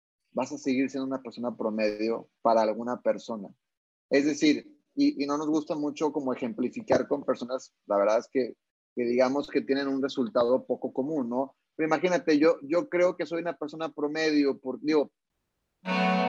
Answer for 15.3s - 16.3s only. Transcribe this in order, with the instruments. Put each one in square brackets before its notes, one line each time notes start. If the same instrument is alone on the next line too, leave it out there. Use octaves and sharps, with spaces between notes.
[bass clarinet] F#3 [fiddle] A3 B3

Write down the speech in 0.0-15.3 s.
vas a seguir siendo una persona promedio para alguna persona. Es decir, y, no nos gusta mucho como ejemplificar con personas, la verdad es que, digamos que tienen un resultado poco común, ¿no? Pero imagínate, yo, yo creo que soy una persona promedio, por, digo,